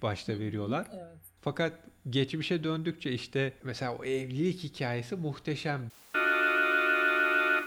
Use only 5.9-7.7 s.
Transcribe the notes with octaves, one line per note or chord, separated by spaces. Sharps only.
D4 F4 F#4 A4 D#5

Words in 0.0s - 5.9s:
başta veriyorlar. Evet. Fakat geçmişe döndükçe işte mesela o evlilik hikayesi muhteşem